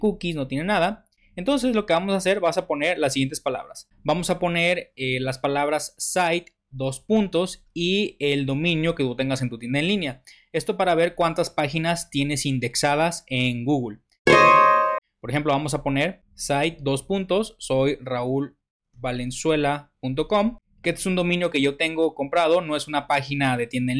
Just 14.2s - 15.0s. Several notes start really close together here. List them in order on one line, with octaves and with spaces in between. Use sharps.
C#5 C5 D#5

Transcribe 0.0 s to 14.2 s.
cookies, no tiene nada. Entonces lo que vamos a hacer, vas a poner las siguientes palabras. Vamos a poner eh, las palabras site, dos puntos y el dominio que tú tengas en tu tienda en línea. Esto para ver cuántas páginas tienes indexadas en Google.